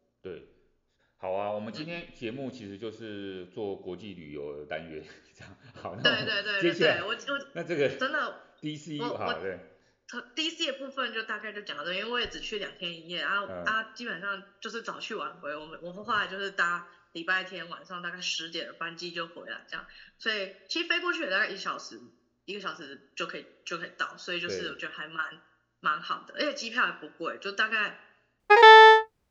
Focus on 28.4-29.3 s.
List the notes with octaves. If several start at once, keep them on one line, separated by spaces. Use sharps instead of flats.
G#4
A#4
A4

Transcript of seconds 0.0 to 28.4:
对。好啊，我们今天节目其实就是做国际旅游的单元，这样好。那对对对对对，我我那这个真的 DC 好对。DC 的部分就大概就讲到这，因为我也只去两天一夜，然后大家基本上就是早去晚回。我们我们后来就是搭礼拜天晚上大概十点的班机就回来这样，所以其实飞过去也大概一小时，一个小时就可以就可以到，所以就是我觉得还蛮蛮好的，而且机票也不贵，就大概。